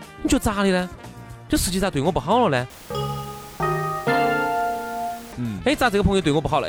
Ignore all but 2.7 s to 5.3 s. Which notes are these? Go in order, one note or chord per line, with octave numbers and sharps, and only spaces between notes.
C#2 G#4
G#1 G4 D#5
D3 A#3 C4 F5 A5 F6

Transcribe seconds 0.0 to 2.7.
你觉得咋的呢？就实际咋对我不好了呢？